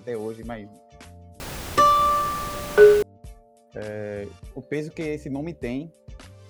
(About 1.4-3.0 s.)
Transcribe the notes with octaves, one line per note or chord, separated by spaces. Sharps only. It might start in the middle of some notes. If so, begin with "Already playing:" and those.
D5
G#4